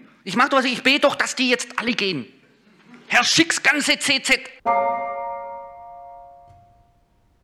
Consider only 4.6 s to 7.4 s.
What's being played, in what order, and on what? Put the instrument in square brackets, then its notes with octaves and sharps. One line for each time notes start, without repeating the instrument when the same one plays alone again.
[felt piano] C#5 F5 A#5 D6 C7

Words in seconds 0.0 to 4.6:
Ich mache doch ich bete doch, dass die jetzt alle gehen. Herr, schick's ganze CZ